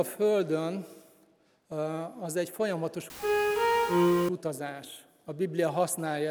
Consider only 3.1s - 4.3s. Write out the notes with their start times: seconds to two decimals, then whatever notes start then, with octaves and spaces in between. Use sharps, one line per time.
3.22 G#4
3.59 A#4
3.91 F3